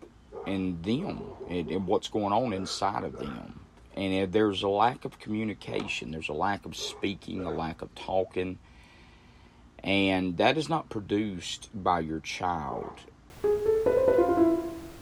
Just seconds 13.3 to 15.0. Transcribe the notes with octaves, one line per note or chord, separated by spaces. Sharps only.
G#4
A4
B4
C5
B4
F4
F4
E4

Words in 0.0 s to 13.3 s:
and them and, and what's going on inside of them. And if there's a lack of communication, there's a lack of speaking, a lack of talking, and that is not produced by your child.